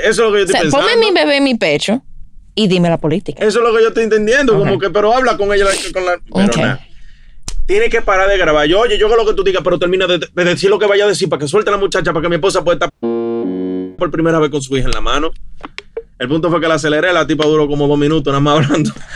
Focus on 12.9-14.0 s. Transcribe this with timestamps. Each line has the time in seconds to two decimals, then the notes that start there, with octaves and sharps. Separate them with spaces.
13.03 A#2
13.43 F#2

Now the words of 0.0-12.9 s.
Eso es lo que yo O estoy sea, pensando. ponme mi bebé en mi pecho y dime la política. Eso es lo que yo estoy entendiendo. Como que, pero habla con ella. Con la, pero Ok. nada. Tiene que parar de grabar. Yo, oye, yo hago lo que tú digas, pero termina de, de decir lo que vaya a decir para que suelte a la muchacha, para que mi esposa pueda estar